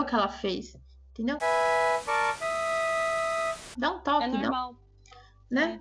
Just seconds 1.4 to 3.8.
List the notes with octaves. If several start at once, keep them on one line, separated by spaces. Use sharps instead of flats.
B4 E5 G#5
A#4 D5 A5 C#6 D6
E5 D#6